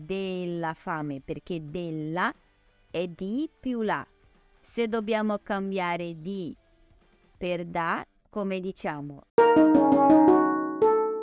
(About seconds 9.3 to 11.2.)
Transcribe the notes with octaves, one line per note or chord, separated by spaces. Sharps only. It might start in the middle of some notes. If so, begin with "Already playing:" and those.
A#4
D#4
C#4
C#4
D#4
F#4
A4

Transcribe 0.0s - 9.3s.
della fame perché della è di più la. Se dobbiamo cambiare di per da, come diciamo,